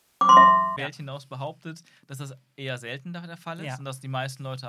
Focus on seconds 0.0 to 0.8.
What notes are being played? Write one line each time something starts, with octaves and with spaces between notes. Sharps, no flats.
D6
C6
E5